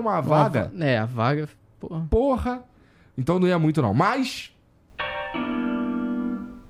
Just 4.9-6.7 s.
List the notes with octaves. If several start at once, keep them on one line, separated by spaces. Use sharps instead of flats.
C5 D5 G5 A#5 C#6
G3 A#3 B3 D4 E4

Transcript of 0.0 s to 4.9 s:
uma vaga... Uma va- É, a vaga. Porra. Porra! Então não ia muito, não. Mas